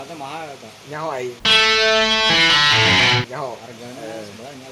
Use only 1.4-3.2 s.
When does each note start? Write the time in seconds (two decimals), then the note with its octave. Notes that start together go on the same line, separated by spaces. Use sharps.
1.46 A3
2.30 E3
2.50 D3
2.71 A2
2.85 F#2
2.98 B2